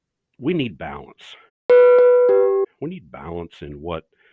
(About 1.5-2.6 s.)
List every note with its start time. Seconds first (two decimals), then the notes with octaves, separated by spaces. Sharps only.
1.70 B4
1.99 B4
2.29 G4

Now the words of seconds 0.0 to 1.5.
we need balance.